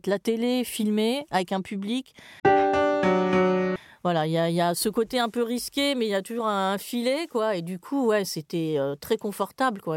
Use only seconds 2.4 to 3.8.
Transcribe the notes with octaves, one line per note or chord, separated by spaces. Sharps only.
D4 G4
D4
F#3
F#3